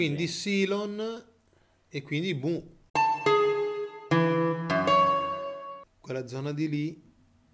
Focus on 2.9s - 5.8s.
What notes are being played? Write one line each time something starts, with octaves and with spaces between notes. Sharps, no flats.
A5
G#4
E3
F#2
C#5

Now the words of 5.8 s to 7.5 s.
quella zona di lì.